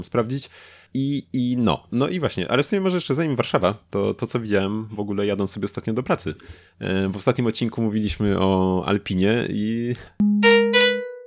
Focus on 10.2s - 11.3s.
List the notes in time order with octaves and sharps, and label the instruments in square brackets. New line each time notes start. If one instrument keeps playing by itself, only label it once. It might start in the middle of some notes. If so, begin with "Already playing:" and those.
Already playing: [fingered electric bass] G#3
[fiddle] A#4
B4